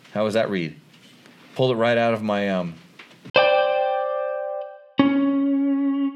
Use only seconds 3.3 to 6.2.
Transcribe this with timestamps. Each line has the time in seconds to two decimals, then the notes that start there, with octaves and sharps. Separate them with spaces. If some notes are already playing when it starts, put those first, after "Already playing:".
3.36 C5 D5 G5
4.99 C#4